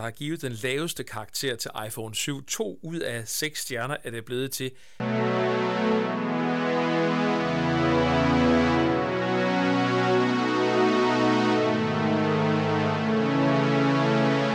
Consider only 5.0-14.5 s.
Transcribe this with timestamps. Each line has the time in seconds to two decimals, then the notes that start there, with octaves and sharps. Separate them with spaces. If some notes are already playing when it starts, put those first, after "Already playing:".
Already playing: B2 F#3 A3
5.91 E3 G#3 B3
7.30 E2 C#3 E3 B3 E4
8.70 B2 F#3 C#4 F#4
10.09 B2 A3 D#4 F#4
11.49 G#2 D#3 A3
12.88 C#3 E3 A3 C#4